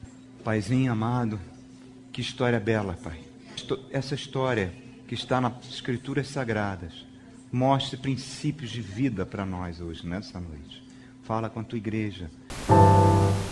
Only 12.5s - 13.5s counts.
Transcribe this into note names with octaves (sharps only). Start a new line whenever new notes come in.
D1 G2 E3 C5 A5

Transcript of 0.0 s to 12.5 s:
Paizinho amado, que história bela, Pai. Essa história que está nas Escrituras Sagradas mostre princípios de vida para nós hoje, nessa noite. Fala com a tua igreja,